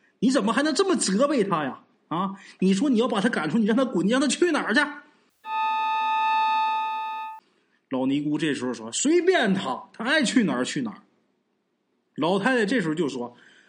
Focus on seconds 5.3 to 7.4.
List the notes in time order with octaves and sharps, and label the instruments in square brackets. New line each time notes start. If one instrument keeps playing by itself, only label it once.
[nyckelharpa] A5 D#6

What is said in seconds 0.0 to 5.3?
你怎么还能这么责备他呀？啊，你说你要把他赶出，你让他滚，你让他去哪儿去？